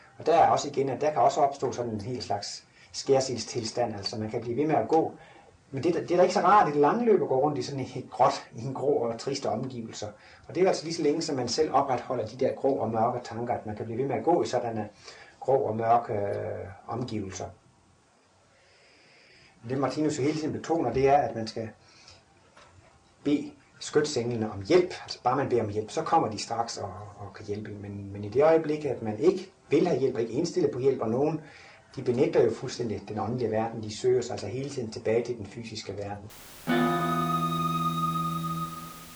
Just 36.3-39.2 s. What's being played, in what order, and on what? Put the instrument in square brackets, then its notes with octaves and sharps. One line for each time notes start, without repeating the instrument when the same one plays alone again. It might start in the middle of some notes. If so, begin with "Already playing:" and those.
[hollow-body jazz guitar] E2 B3 F4 [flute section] D#6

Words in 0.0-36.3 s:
Og der er også igen, at der kan også opstå sådan en helt slags skærsildstilstand, altså man kan blive ved med at gå men det, det er da ikke så rart i det lange løb at gå rundt i sådan en gråt, i en grå og triste omgivelser. Og det er altså lige så længe, som man selv opretholder de der grå og mørke tanker, at man kan blive ved med at gå i sådanne grå og mørke øh, omgivelser. Det Martinus jo hele tiden betoner, det er, at man skal bede skytsenglene om hjælp. Altså bare man beder om hjælp, så kommer de straks og, og kan hjælpe. Men, men i det øjeblik, at man ikke vil have hjælp, og ikke indstillet på hjælp, og nogen de benægter jo fuldstændig den åndelige verden. De søger sig altså hele tiden tilbage til den fysiske verden.